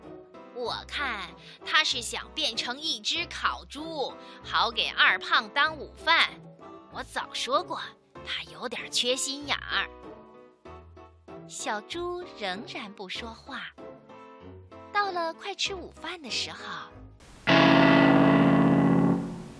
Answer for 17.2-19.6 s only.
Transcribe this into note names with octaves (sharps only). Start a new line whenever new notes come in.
F2 C#3 E4